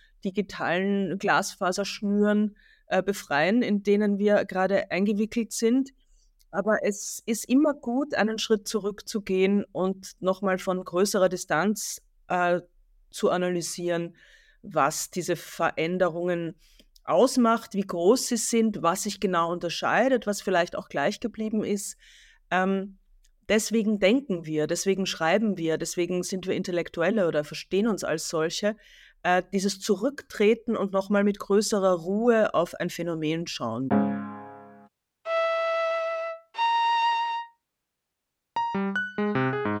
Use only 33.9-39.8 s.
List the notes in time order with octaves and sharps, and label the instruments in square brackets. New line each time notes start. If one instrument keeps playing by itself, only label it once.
[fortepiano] G#2 C#3 G#3
[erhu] E5
A#5
[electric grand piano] A#5
G3
F#6
G#3
C3
G#4
G#2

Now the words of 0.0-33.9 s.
digitalen Glasfaserschnüren äh, befreien, in denen wir gerade eingewickelt sind. Aber es ist immer gut, einen Schritt zurückzugehen und nochmal von größerer Distanz äh, zu analysieren, was diese Veränderungen ausmacht, wie groß sie sind, was sich genau unterscheidet, was vielleicht auch gleich geblieben ist. Ähm, deswegen denken wir, deswegen schreiben wir, deswegen sind wir Intellektuelle oder verstehen uns als solche, äh, dieses Zurücktreten und nochmal mit größerer Ruhe auf ein Phänomen schauen.